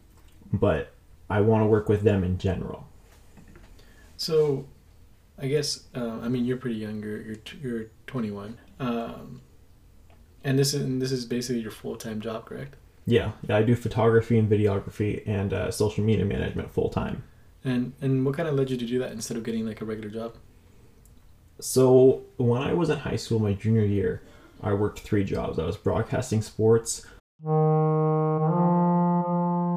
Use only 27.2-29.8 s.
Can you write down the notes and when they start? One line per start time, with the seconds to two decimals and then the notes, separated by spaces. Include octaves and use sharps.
27.42 D#3
28.39 D#3
28.50 F3
29.23 F3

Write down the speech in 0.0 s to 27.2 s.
but I want to work with them in general. So, I guess uh, I mean you're pretty young. You're you're, t- you're 21, um, and this is and this is basically your full time job, correct? Yeah, yeah, I do photography and videography and uh, social media management full time. And and what kind of led you to do that instead of getting like a regular job? So when I was in high school, my junior year, I worked three jobs. I was broadcasting sports,